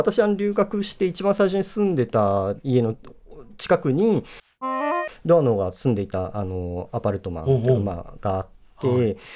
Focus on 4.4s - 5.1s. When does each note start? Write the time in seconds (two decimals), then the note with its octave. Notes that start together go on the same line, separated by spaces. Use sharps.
4.62 C4 D#5
4.81 D4
4.92 F4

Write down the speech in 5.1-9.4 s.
ドアノが住んでいたあのアパルトマンがあって、はい。